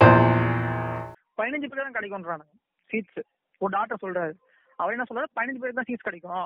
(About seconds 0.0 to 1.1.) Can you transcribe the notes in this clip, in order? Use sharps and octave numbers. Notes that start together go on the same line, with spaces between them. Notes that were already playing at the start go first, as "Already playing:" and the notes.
A#1 E2 A#2 C5